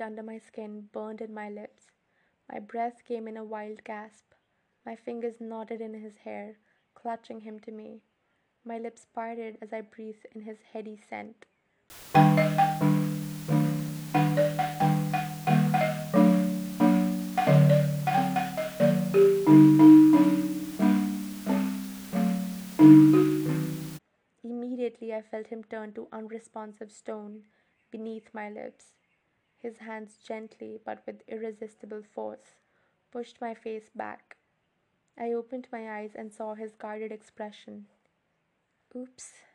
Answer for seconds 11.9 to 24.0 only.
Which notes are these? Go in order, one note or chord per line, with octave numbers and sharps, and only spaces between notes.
D#3 G3 D4 G5
D#5
G5
D#3 G3 D4
D#3 F#3 A3 D4
D#3 G3 D4 F#5
D5
F#5
D#3 G3 D4 G5
F#5
D#3 G3 A#3 F#5
F#5
D#5
F#3 A3 D4
F#3 A#3 D4
F#5
D3 F#3 C4 D#5
D5
F#5
F#3 C4 G5
F#5
D#5
D#3 F#3 A#3 D5
G4
D3 G3 C4 D#4
D#4
F#3 C4 D4
G3 A#3 D4
G3 C4
F#3 A3 C4
D3 G3 D4 D#4
F#4
D#3 F#3 C4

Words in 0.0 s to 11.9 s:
under my skin, burned in my lips. My breath came in a wild gasp. My fingers knotted in his hair, clutching him to me. My lips parted as I breathed in his heady scent.